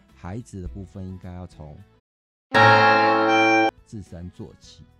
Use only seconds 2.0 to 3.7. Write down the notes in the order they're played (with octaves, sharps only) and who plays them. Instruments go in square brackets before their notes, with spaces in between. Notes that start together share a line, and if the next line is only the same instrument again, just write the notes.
[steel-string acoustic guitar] A2 G#5 A#5 [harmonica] C4 C#4
[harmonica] G5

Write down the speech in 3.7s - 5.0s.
自身做起，